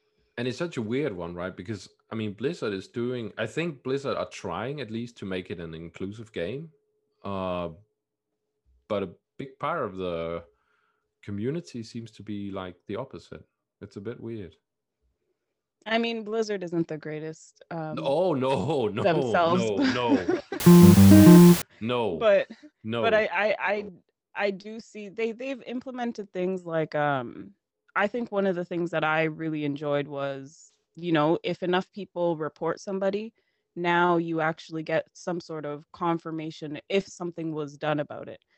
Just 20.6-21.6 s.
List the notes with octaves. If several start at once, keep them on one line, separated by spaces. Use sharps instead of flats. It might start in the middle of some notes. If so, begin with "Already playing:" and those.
F3
G2
G2
D#4
F3